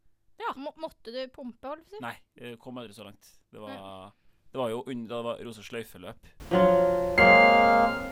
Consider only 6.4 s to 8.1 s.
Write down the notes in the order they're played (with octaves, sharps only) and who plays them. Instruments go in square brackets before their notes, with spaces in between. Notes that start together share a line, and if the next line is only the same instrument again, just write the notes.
[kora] F3 F#3 F4
[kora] F#3 C4 [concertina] G#3 A#3 F6 [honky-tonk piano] C7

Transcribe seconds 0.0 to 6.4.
Må, måtte du pumpe, holdt jeg på å si? Nei, jeg kom aldri så langt. Det var, det var jo under, det var rosa sløyfeløp.